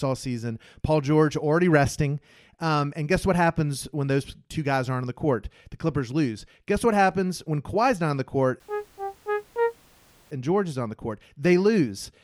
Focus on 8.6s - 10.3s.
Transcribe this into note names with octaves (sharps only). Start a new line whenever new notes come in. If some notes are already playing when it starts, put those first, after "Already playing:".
G#4
G4
G#4
A#4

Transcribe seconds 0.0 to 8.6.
all season. Paul George already resting. Um, and guess what happens when those two guys aren't on the court? The Clippers lose. Guess what happens when Kawhi's not on the court